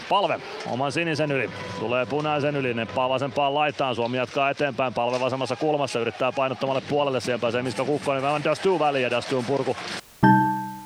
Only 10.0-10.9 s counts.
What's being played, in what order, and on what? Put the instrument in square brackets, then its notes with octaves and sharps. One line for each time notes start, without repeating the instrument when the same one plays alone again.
[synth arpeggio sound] C3 G3 D#4 A5 G6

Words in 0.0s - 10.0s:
Palve oman sinisen yli. Tulee punaisen yli. Neppaa vasempaan laitaan. Suomi jatkaa eteenpäin. Palve vasemmassa kulmassa. Yrittää painottamalle puolelle. Siihen pääsee Miska Kukkonen. Vähän Dastu väliin. Ja purku